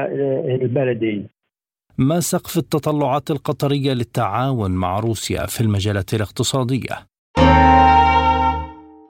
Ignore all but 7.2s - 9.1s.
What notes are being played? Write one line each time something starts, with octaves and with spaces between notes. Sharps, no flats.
D#2 C4 D#4 A4 A#4 C#5